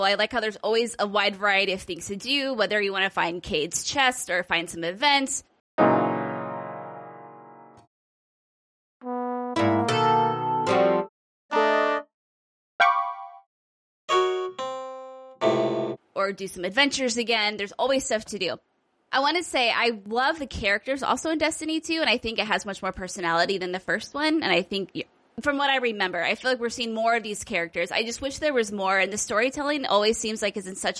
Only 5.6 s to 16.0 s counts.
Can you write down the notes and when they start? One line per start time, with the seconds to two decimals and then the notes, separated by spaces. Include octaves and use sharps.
5.78 A#2 C#3 E3 F#3 D#4
9.04 B3
9.56 G#2 A#3 E4
9.88 B2 D#3 A4
10.67 F3 G3 C4 F#4
11.52 A3 D4 A4 D5 D#5 A#5
12.80 F5 G5 B5 C#6 D6
14.09 F#4 A#4 C#5 D#5
14.59 C4
15.42 C#2 A2 C3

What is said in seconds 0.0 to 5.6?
I like how there's always a wide variety of things to do, whether you want to find Cayde's chest or find some events